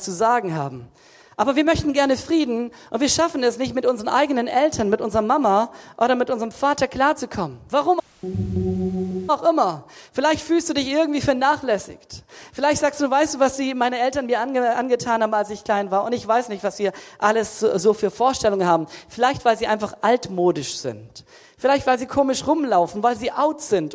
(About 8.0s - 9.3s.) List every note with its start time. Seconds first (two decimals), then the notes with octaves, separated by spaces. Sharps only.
8.23 F#3
8.34 G2
8.45 F#2
8.56 F#3